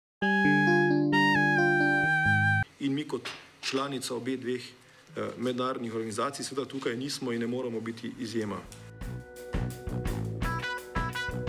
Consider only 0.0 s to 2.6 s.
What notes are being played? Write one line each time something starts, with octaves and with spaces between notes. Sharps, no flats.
G3 G#5
D3
F4
D4
G3 A#5
D3 G#5
F4 G5
D4
D#3
G#2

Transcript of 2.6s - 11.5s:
in mi kot članica obeh dveh mednarodnih organizacij seveda tukaj nismo in ne moramo biti izjema.